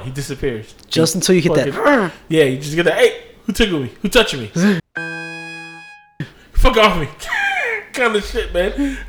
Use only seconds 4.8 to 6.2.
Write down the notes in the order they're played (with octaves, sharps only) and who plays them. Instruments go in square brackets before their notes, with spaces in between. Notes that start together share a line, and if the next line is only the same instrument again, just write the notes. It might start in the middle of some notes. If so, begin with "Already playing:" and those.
[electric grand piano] E3 [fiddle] G#5 [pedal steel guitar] G6